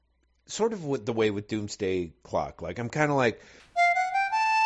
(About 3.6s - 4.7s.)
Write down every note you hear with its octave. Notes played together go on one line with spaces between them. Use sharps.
F5
F#5
G5
A5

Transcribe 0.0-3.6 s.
sort of with the way with Doomsday Clock. Like I'm kind of like